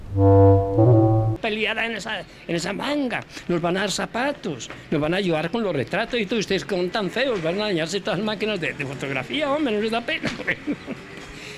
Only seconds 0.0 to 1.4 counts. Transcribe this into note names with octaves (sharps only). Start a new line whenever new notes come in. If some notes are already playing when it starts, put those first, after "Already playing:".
G2
A2
B2
A2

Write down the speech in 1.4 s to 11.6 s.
pelear en esa, en esa manga. Nos van a dar zapatos, nos van a ayudar con los retratos y todo. Ustedes son tan feos, van a dañarse todas las máquinas de, fotografía, hombre, no les da pena.